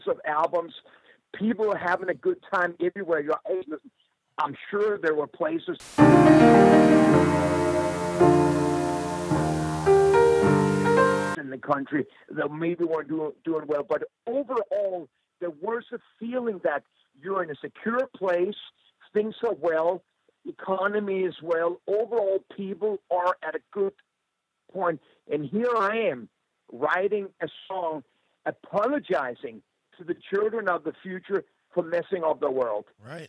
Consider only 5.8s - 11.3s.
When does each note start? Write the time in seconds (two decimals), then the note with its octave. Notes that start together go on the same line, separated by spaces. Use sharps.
5.98 D2 C3 D#3 D4
6.12 F4
6.26 D#4
6.40 A#3
6.54 G3
6.72 D#4
6.91 D#4
7.09 F2 D3
8.20 F2 D3 F4
9.31 D#2 D#3
9.86 G4
10.14 A#4
10.42 G2 D3
10.85 A#4
10.97 C5